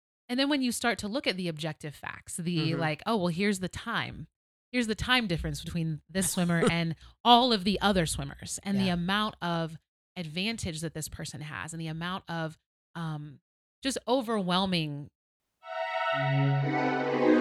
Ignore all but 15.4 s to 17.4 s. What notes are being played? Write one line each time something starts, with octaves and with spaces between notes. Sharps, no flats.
E5 F#5 A#5
C#3
C4 D#4 G4 A4 B4 F#5
B3 D#4 F#4 G#4 B4 C5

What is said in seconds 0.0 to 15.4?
and then when you start to look at the objective facts, the Mhm. like, oh, well, here's the time. Here's the time difference between this swimmer and all of the other swimmers and the amount of advantage that this person has and the amount of um, just overwhelming